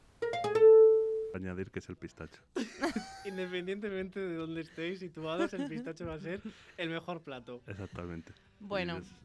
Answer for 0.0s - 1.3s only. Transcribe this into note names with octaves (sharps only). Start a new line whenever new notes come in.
A#4
F5
G#4
A4